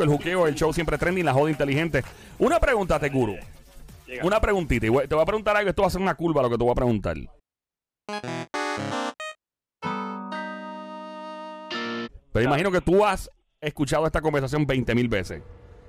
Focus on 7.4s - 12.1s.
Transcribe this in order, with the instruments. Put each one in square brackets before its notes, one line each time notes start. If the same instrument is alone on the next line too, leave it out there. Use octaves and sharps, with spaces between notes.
[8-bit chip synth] G#3 G#5
B2 E3
D4 F#4 G#4
G#2 C#3
A#3 C4 D4
D#5
[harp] G3 B3 C#5 [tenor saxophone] A4 [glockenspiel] A#5 D#6
[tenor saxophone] D#4 [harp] G6 B6
[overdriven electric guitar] F3 A#3 [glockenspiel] E6 F6 A6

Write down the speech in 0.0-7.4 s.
El juqueo, el show siempre trending, la joda inteligente. Una pregunta, Tech Guru. Llega. Una preguntita. y voy- Te voy a preguntar algo. Esto va a ser una curva lo que te voy a preguntar.